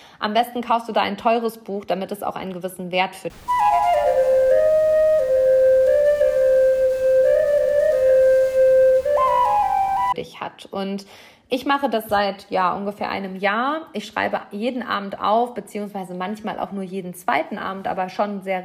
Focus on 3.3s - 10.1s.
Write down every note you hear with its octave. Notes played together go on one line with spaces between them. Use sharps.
B5
G#5
F5
F5
D5
C5
C5
D#5
C5
D5
D5
C5
C5
D5
D#5
D5
C5
D5
D#5
C5
C5
D5
C6
B5
G#5
G5
B5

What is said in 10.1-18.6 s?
dich hat. Und ich mache das seit ja ungefähr einem Jahr. Ich schreibe jeden Abend auf, beziehungsweise manchmal auch nur jeden zweiten Abend, aber schon sehr